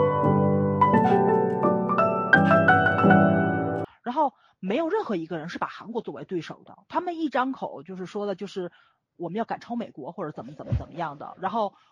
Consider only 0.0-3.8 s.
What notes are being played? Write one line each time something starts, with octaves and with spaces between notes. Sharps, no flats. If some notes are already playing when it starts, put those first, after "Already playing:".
Already playing: G2 D3 G3 B4 B5 C#6
G2 D3 G3
B5
B2 F#3 A3 A4 A5
F#5
G4 G5
A4 A5
B2 F#3 A3 D5 D6
D6
E5 E6
G2 E3 G3 C#4 G5 G6
E5 E6
F#5 F#6
F#6
E6
G2 E3 G3 C#4
F#5 F#6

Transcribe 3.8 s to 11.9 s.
然后没有任何一个人是把韩国作为对手的，他们一张口就是说的，就是我们要赶超美国或者怎么怎么怎么样的。然后